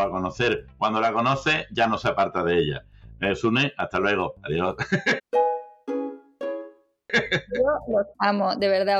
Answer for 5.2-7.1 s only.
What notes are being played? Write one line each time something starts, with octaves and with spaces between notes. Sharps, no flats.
B4 D#5 G#5
C#4 E4 G#4 B4
E4 G#4 C#5